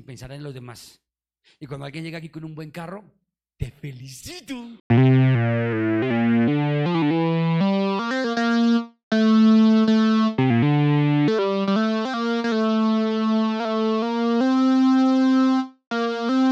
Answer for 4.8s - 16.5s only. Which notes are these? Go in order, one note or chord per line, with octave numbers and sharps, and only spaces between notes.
A#2
C3
A#2
A2
C3
A#2
D3
F3
E3
D3
E3
G3
A#3
C4
A#3
A#3
A3
A3
C3
A#2
D3
A3
G3
G3
A3
C4
A#3
A#3
A3
A#3
A3
A#3
C4
A#3
C4